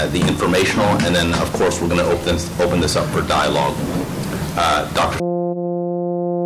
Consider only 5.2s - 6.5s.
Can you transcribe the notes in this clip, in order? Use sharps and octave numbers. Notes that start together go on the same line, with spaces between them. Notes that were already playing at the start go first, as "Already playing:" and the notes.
Already playing: F3
F3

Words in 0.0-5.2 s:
the informational, and then, of course, we're going to open this- open this up for dialogue. Uh, Dr.